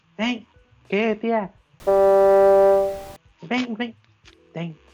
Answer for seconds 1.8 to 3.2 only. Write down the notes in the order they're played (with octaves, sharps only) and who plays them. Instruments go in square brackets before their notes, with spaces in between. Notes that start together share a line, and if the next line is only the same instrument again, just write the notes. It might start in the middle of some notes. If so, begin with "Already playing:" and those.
[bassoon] G3